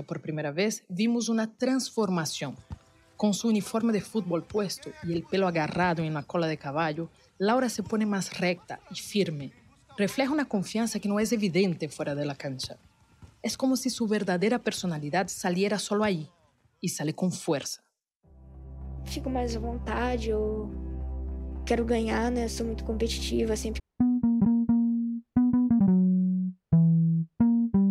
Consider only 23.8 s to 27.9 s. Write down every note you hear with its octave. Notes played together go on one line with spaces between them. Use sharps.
B3
A#3
G3
A#3
A#3
B3
B3
A#3
G3
F#3
E3
A#3
G3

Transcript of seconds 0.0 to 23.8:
por primera vez, vimos una transformación. Con su uniforme de fútbol puesto y el pelo agarrado en la cola de caballo, Laura se pone más recta y firme. Refleja una confianza que no es evidente fuera de la cancha. Es como si su verdadera personalidad saliera solo ahí y sale con fuerza. Fico mais à vontade, eu quero ganhar, né? Sou muito competitiva, sempre